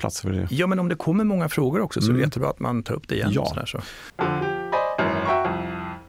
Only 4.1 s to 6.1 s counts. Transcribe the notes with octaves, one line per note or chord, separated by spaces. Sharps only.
F2 D3 F3
F3 G4
C5 D5 D#5 G#5 B5
G#1 F#2 E3
F#4 E5 G5 A#5 C#6
C2 F2